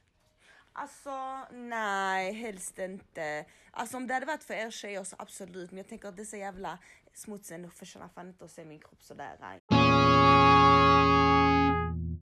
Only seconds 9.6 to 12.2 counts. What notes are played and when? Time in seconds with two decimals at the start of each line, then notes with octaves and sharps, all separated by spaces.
9.72 E2 A#2 C#4 G#4 C#6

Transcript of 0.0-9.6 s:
Alltså nej, helst inte. Alltså om det hade varit för er tjejer så absolut, men jag tänker att det är så jävla smutsigt förtjänar fan inte att se min kropp sådär.